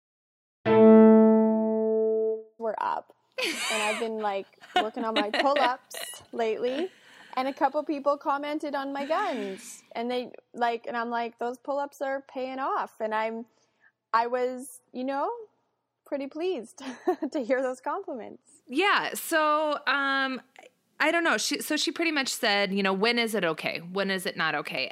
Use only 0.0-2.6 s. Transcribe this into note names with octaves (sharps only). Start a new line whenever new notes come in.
A3 E4 A4